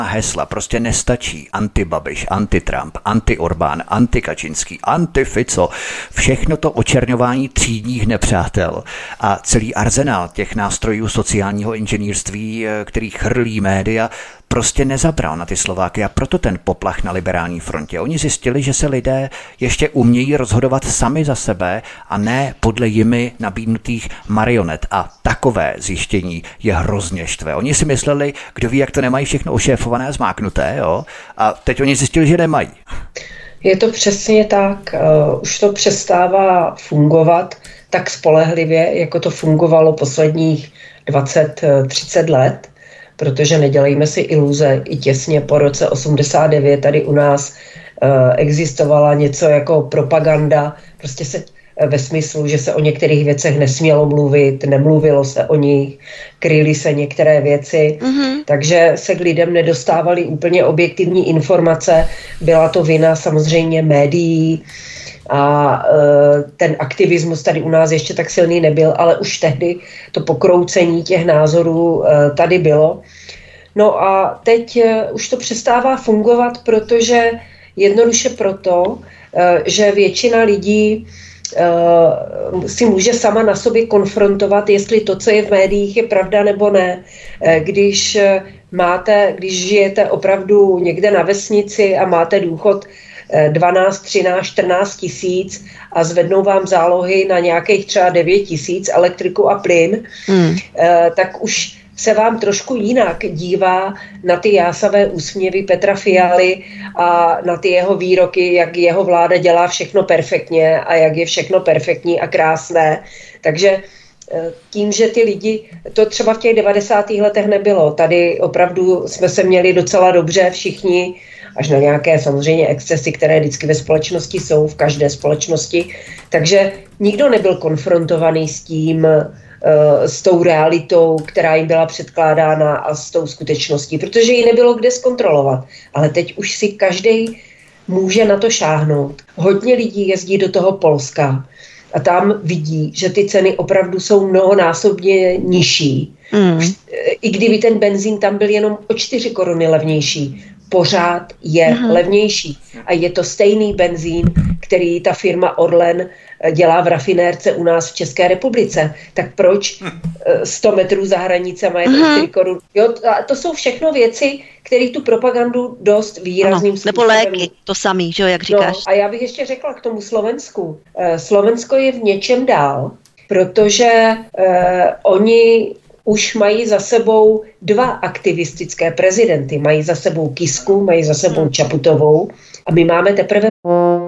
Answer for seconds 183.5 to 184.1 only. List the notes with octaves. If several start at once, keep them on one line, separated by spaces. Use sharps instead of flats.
F3